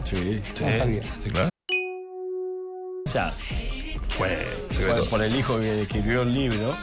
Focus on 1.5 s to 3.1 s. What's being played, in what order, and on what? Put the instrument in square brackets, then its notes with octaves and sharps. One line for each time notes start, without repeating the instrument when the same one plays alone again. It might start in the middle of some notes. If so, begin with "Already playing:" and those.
[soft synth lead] F#4 [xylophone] D#7 F#7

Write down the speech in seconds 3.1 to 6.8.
O sea, Fue por, el hijo que escribió el libro.